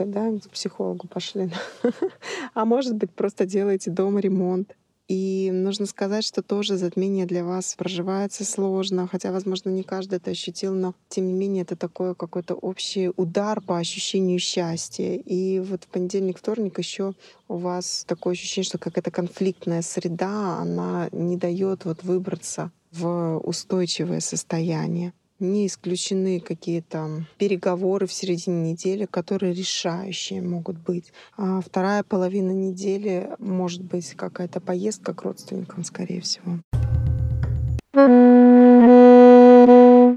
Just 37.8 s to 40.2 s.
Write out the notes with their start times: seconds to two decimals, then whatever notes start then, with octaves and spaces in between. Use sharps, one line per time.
37.96 C#4
38.07 B3
38.81 A#3
38.87 B3
39.67 B3